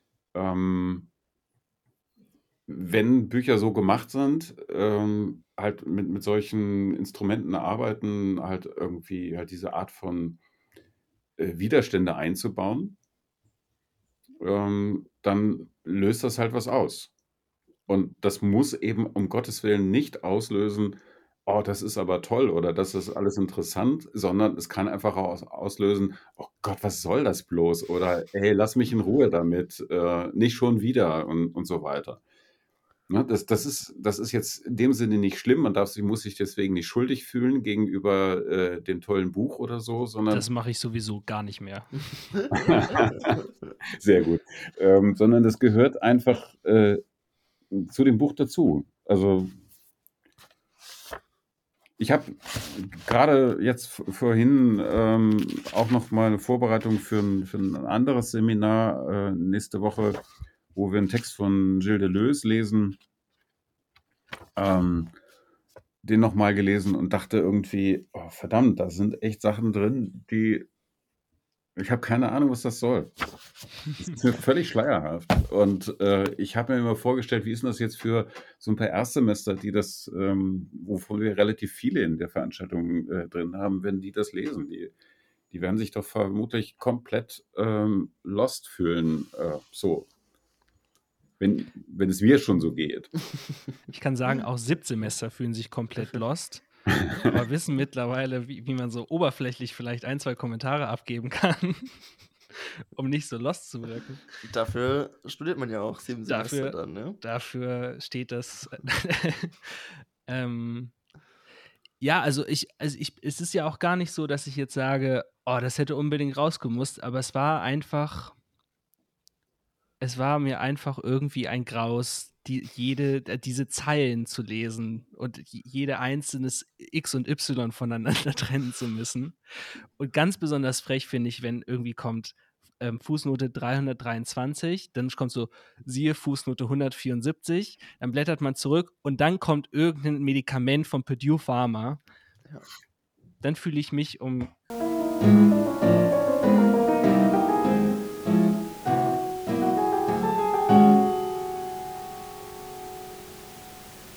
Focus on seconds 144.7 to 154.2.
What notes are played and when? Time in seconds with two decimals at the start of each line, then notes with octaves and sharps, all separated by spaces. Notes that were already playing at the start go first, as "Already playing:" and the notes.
Already playing: A#3 A#4
144.80 E4 E5
145.00 D#4 D#5
145.20 A2 E3 G#3 F4 F5
145.35 E4 E5
145.51 D4 D5
145.66 C#4 C#5
145.81 A2 F3 A#3 C#4 D4 D5
145.96 D4 D5
146.12 C#4 C#5
146.27 C4 C5
146.43 E3 G#3 B3 C4 B4
146.58 A#3 A#4
146.74 A#3 A#4
146.88 D#4 D#5
147.03 C3 E3 G3 A#3 D#4 E4 E5
147.33 G4 G5
147.48 G#4 G#5
147.64 F#2 D#3 G#3 C4
148.25 F3 G#3 C#4 E4 A4
148.85 D2 C3 E3 F#4 F#5
149.47 B2 F#3 A#3 D#4 E4 E5
149.62 F#4 F#5
149.77 G#4 G#5
149.93 G4 G5
150.07 D2 D3 F#3 G#4 G#5
150.22 A4 A5
150.38 G#4 G#5
150.53 G4 G5
150.69 D#3 G#3 C#4 F#4 F#5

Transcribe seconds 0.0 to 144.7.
ähm, wenn Bücher so gemacht sind, ähm, halt mit, mit solchen Instrumenten arbeiten, halt irgendwie halt diese Art von äh, Widerstände einzubauen, ähm, dann löst das halt was aus. Und das muss eben um Gottes Willen nicht auslösen, oh, das ist aber toll oder das ist alles interessant, sondern es kann einfach aus, auslösen, oh Gott, was soll das bloß? Oder hey, lass mich in Ruhe damit, äh, nicht schon wieder und, und so weiter. Ne, das, das, ist, das ist jetzt in dem Sinne nicht schlimm, man darf sich, muss sich deswegen nicht schuldig fühlen gegenüber äh, dem tollen Buch oder so, sondern Das mache ich sowieso gar nicht mehr. Sehr gut. Ähm, sondern das gehört einfach äh, zu dem Buch dazu. Also ich habe gerade jetzt vorhin ähm, auch noch mal eine Vorbereitung für ein, für ein anderes Seminar äh, nächste Woche, wo wir einen Text von Gilles Deleuze lesen. Ähm, den noch mal gelesen und dachte irgendwie, oh, verdammt, da sind echt Sachen drin, die ich habe keine Ahnung, was das soll. Das ist mir völlig schleierhaft. Und äh, ich habe mir immer vorgestellt, wie ist denn das jetzt für so ein paar Erstsemester, die das, ähm, wovon wir relativ viele in der Veranstaltung äh, drin haben, wenn die das lesen. Die, die werden sich doch vermutlich komplett ähm, lost fühlen. Äh, so. Wenn, wenn es mir schon so geht. Ich kann sagen, auch Siebtsemester fühlen sich komplett lost, aber wissen mittlerweile, wie, wie man so oberflächlich vielleicht ein, zwei Kommentare abgeben kann, um nicht so lost zu wirken. Dafür studiert man ja auch sieben Dafür- Semester dann, ne? Dafür steht das. ähm, ja, also ich, also ich, es ist ja auch gar nicht so, dass ich jetzt sage, oh, das hätte unbedingt rausgemusst, aber es war einfach, es war mir einfach irgendwie ein Graus, die, jede, äh, diese Zeilen zu lesen und jede einzelnes X und Y voneinander trennen zu müssen. Und ganz besonders frech finde ich, wenn irgendwie kommt ähm, Fußnote 323, dann kommt so, siehe Fußnote 174, dann blättert man zurück und dann kommt irgendein Medikament von Purdue Pharma. Ja. Dann fühle ich mich um,